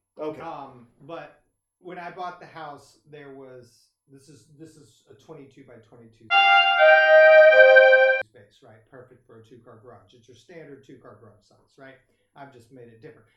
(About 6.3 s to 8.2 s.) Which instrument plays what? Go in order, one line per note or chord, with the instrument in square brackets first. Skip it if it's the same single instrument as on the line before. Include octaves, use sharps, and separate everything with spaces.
[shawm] F5 [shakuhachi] G5
[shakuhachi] D#5 [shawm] G5
[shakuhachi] C5